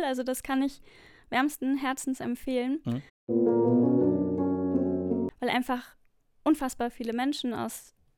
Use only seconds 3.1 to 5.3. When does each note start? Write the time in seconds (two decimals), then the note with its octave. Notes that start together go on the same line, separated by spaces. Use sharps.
3.29 A#2 B3
3.46 A#3
3.64 B2 B3
3.83 C#4
4.01 F#2 D4
4.38 C#4
4.74 C4
5.10 A#3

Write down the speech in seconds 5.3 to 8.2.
weil einfach unfassbar viele Menschen aus